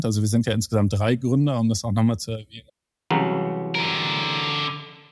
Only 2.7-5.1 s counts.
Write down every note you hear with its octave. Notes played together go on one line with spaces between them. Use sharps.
C2 C#3 E3 F#3
D3 A#4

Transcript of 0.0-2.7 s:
Also wir sind ja insgesamt drei Gründer, um das auch nochmal zu erwähnen.